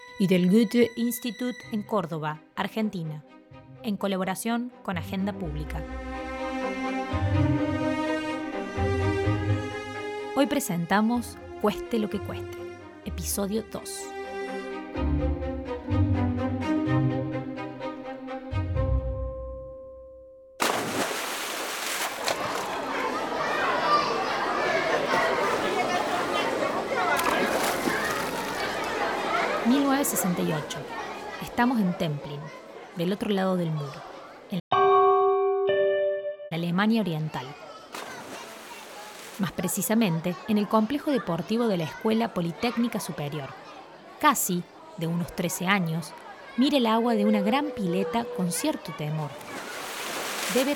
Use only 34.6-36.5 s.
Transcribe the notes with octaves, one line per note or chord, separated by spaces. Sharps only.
G4 F#5 C#6 D6
D5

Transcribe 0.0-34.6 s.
y del Goethe Institut en Córdoba, Argentina, en colaboración con Agenda Pública. Hoy presentamos Cueste lo que cueste, episodio 2. ...1968... Estamos en Templin... del otro lado del muro, en